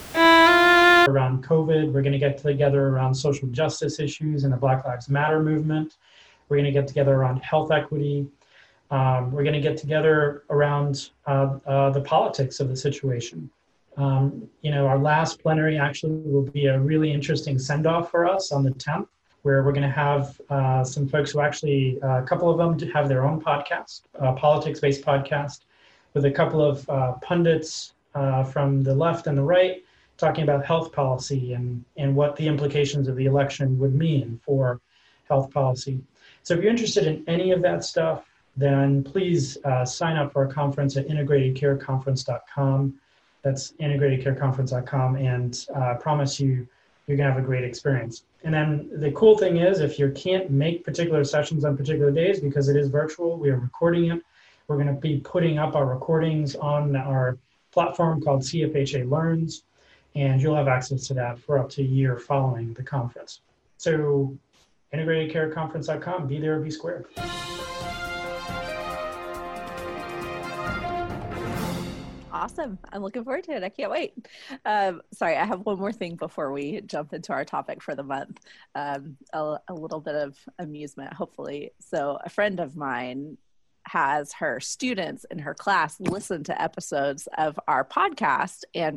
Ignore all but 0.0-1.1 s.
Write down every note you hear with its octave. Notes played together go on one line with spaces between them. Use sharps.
E4
F4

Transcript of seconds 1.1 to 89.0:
around COVID. We're going to get together around social justice issues and the Black Lives Matter movement. We're going to get together around health equity. Um, we're going to get together around uh, uh, the politics of the situation. Um, you know, our last plenary actually will be a really interesting send off for us on the 10th, where we're going to have uh, some folks who actually, uh, a couple of them have their own podcast, a politics based podcast, with a couple of uh, pundits uh, from the left and the right talking about health policy and, and what the implications of the election would mean for health policy. So if you're interested in any of that stuff, then please uh, sign up for our conference at integratedcareconference.com. That's integratedcareconference.com, and uh, I promise you, you're going to have a great experience. And then the cool thing is, if you can't make particular sessions on particular days because it is virtual, we are recording it. We're going to be putting up our recordings on our platform called CFHA Learns, and you'll have access to that for up to a year following the conference. So, integratedcareconference.com, be there, be square. Awesome. I'm looking forward to it. I can't wait. Um, sorry, I have one more thing before we jump into our topic for the month. Um, a, a little bit of amusement, hopefully. So, a friend of mine has her students in her class listen to episodes of our podcast and